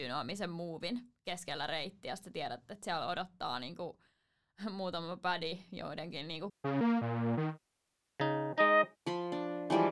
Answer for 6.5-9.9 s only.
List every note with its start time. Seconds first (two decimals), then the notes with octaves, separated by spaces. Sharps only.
6.64 C#3
6.81 A#3
7.01 A#2
7.37 D#3
8.20 C#3 D#4
8.58 G#3 D#4 D#5
9.06 F3 B5 C6
9.32 D4
9.70 E3 F3 G3 G#3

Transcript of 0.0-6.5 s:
dynaamisen muuvin keskellä reittiä, ja sitten tiedät, että siellä odottaa niinku, muutama pädi joidenkin niinku